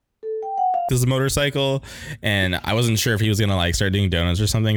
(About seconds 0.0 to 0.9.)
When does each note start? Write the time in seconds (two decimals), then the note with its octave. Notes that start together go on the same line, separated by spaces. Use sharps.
0.23 A4
0.43 G5
0.58 F#5
0.74 F5